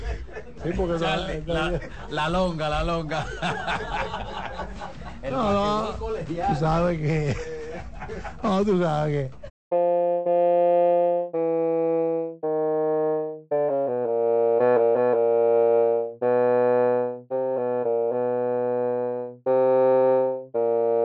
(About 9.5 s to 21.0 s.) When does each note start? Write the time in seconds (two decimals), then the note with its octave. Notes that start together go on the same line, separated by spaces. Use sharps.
9.71 F3
10.26 F3
11.34 E3
12.43 D#3
13.51 D3
13.69 C#3
13.87 B2
14.06 A#2
14.59 B2
14.77 A#2
14.95 B2
15.14 A#2
16.22 B2
17.30 C3
17.57 B2
17.84 A#2
18.12 B2
19.46 C3
20.55 A#2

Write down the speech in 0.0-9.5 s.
sí, porque Charlie, la, la longa, la longa. no, no, tú sabes que no, tú sabes